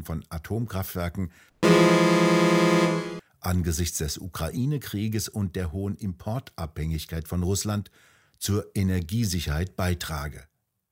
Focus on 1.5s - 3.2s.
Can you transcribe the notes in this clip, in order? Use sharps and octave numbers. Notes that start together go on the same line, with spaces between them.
E3 F3 G#3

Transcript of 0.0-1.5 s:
von Atomkraftwerken